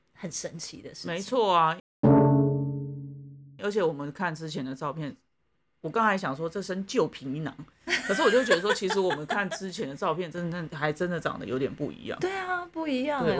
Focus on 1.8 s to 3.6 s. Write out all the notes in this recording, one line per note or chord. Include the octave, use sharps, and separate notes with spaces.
C#3 A3 D4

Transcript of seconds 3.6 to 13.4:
而且我们看之前的照片，我刚才想说这身旧皮囊，可是我就觉得说，其实我们看之前的照片，真的还真的长得有点不一样。对啊，不一样哎！